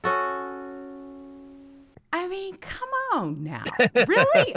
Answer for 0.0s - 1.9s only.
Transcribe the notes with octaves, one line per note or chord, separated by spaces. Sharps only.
C#4 F#4 A4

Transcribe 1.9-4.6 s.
I mean, come on now. Really?